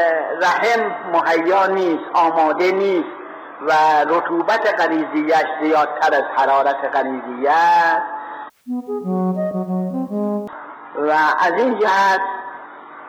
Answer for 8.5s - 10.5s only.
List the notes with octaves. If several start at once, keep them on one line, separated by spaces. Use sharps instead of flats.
B3
G#4
F#3
D#5
F#3
F#3
C4
G#3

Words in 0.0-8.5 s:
رحم مهیا نیست آماده نیست و رطوبت غریزیش زیادتر از حرارت غریزیت.